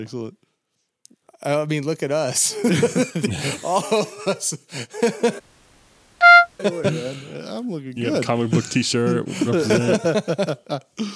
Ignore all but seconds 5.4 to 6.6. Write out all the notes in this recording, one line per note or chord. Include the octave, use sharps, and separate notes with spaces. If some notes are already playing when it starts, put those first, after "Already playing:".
F5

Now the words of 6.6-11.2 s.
I'm looking You got a good. comic book T-shirt. represent. Uh,